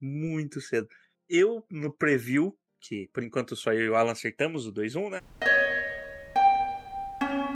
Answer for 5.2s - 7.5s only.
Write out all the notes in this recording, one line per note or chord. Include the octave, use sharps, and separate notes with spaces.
C#5 D#5
G5
C#4